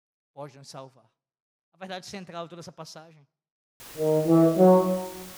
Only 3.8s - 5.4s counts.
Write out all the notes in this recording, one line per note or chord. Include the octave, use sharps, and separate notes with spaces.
D#3
E3
F#3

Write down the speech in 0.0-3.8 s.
pode nos salvar. A verdade central de toda essa passagem.